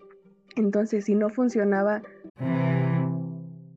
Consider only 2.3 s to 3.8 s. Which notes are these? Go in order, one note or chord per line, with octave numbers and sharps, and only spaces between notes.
C3 E3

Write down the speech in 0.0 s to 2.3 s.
Entonces, si no funcionaba